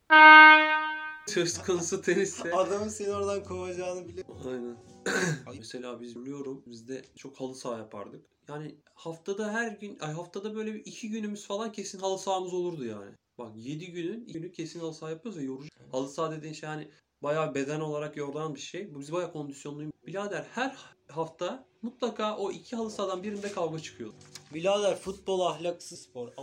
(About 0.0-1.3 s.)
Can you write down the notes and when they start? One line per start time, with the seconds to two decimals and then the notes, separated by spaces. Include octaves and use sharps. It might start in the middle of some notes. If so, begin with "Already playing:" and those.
0.12 D#4